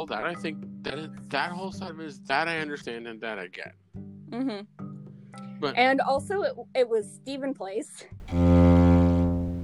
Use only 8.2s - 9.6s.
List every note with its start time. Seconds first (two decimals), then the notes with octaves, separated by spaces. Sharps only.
8.33 F2